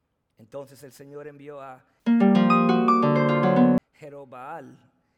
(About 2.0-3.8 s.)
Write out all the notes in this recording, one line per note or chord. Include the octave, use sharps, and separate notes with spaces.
A#3
G3
F3
D#6
F#4
D6
D3
C5
F4
F#3
B3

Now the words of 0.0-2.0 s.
Entonces el Señor envió a